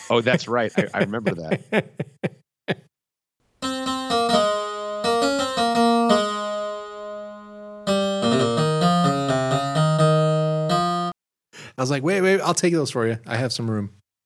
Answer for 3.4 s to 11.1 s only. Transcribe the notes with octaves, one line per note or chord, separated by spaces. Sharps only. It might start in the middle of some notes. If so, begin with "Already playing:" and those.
C4
C4
A#3
A#3
G#3
A#3
C#4
C4
A#3
A#3
G#3
G3
A#2
C3
A#2
D#3
F3
C#3
C3
C#3
D#3
D#3
F3